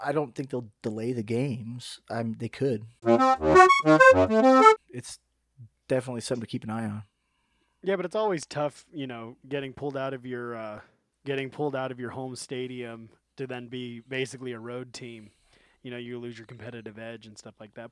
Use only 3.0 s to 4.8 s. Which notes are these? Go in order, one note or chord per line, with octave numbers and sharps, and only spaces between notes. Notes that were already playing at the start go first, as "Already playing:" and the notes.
A#2
C4
D#2
F#4
C#6
D#3
C5
F#2
A3
C4
A4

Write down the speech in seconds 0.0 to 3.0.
I don't think they'll delay the games. Um, they could.